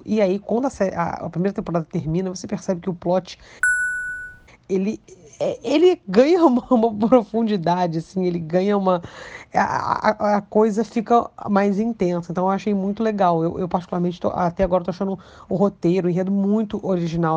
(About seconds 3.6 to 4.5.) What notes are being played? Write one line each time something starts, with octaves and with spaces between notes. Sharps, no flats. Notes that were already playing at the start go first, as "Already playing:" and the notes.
F#6